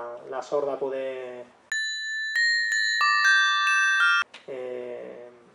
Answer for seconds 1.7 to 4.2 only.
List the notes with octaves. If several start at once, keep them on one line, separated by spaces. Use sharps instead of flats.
A6
A#6
A6
D6
G6
E7
F6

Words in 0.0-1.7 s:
la sort de poder